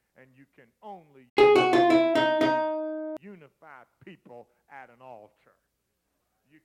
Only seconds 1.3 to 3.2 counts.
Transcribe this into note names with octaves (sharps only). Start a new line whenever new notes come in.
G#4
F#4
F4
E4
D#4
D#4